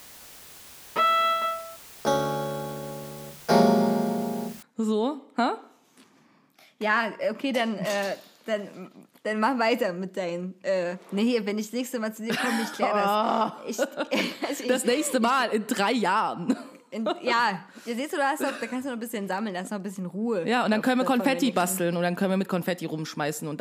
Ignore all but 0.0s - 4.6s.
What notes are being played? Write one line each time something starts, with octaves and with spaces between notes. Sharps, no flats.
E5
D2 C#4
C3 F3 F#3 G#3 A#3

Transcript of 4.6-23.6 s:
So, ha? Ja, okay, dann, äh, dann, dann mach weiter mit deinen, äh, nee, hier, wenn ich das nächste Mal zu dir komme, ich klär das. Ich, ich, Das nächste Mal in drei Jahren. In, ja, ihr siehst du, da, hast noch, da kannst du noch ein bisschen sammeln, da ist noch ein bisschen Ruhe. Ja, und dann können wir Konfetti basteln und dann können wir mit Konfetti rumschmeißen und